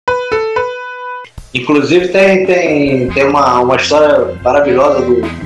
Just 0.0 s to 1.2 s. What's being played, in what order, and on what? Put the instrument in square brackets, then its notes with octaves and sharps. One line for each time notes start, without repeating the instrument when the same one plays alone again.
[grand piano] B4
A4
B4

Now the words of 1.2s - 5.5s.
Inclusive tem, tem, tem uma, uma história maravilhosa do,